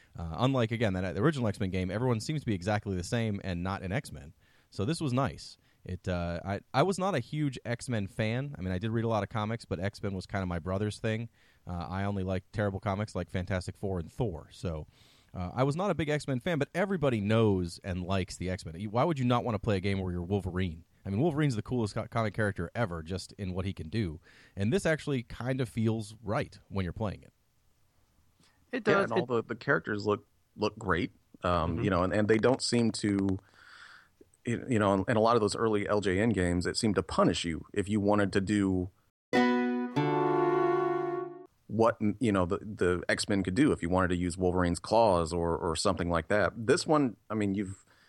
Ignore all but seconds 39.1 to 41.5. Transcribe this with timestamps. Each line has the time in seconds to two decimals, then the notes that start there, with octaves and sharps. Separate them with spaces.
39.33 B3 F#4 B4
39.96 D3 F4 F#4